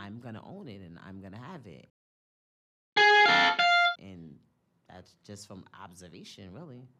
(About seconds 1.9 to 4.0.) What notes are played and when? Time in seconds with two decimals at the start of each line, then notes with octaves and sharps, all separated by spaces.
2.97 G#4
3.26 A4 F5
3.59 F5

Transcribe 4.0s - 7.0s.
And that's just from observation, really.